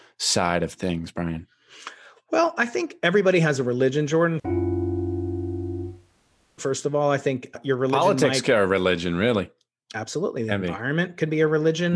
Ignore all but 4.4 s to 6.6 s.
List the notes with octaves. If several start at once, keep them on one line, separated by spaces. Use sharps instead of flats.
G1 F#2 C#4 E4 F4 F#5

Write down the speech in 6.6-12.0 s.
First of all, I think your religion politics might, are religion, really. Absolutely, the environment could be a religion.